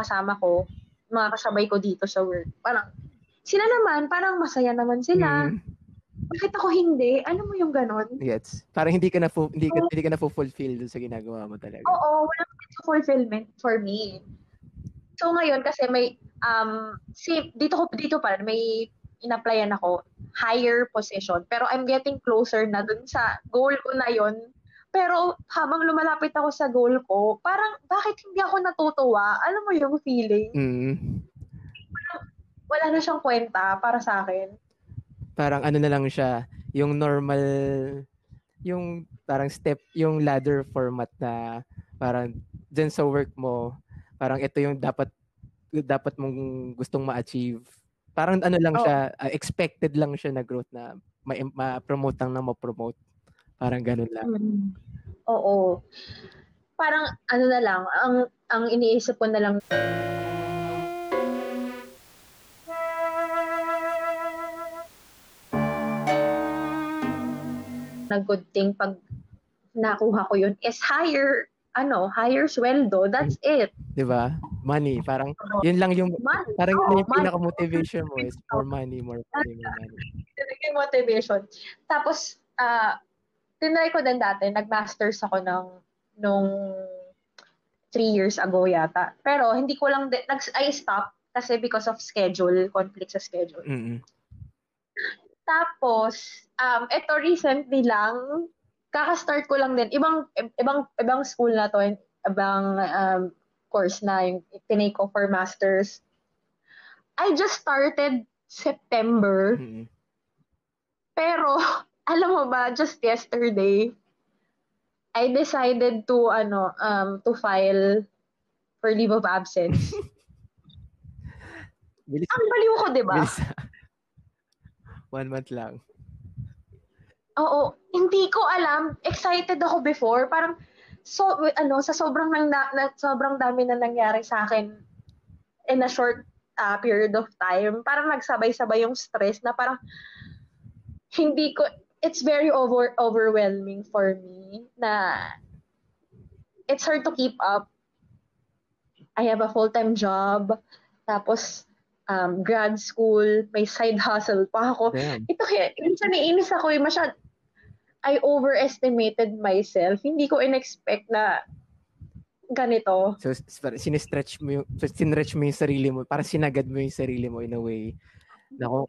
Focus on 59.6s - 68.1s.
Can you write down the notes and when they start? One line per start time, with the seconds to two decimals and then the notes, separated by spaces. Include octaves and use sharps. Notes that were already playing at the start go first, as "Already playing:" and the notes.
59.71 A1 E3 F4 C#5 D5 G5 F#6 A#6
61.12 B3 F#4 G4 C5 C#5
62.67 E4 E5
65.53 D2 D5
66.07 D#4 A4 D5 F#5
67.02 G1 C4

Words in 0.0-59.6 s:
kasama ko, mga kasabay ko dito sa work, parang sila naman, parang masaya naman sila. Mm. Bakit ako hindi? Ano mo yung ganon? Yes. Parang hindi ka na fu- hindi ka, hindi ka na fulfill dun sa ginagawa mo talaga. Oo, walang fulfillment for me. So ngayon kasi may um si dito ko dito pa may inapplyan ako higher position pero I'm getting closer na dun sa goal ko na yon pero habang lumalapit ako sa goal ko, parang bakit hindi ako natutuwa? Alam mo yung feeling? Mm. Wala na siyang kwenta para sa akin. Parang ano na lang siya, yung normal, yung parang step, yung ladder format na parang dyan sa work mo, parang ito yung dapat dapat mong gustong ma-achieve. Parang ano lang oh. siya, uh, expected lang siya na growth na ma-promote lang na ma-promote. Parang ganun lang. Mm. Oo. Parang ano na lang, ang ang iniisip ko na lang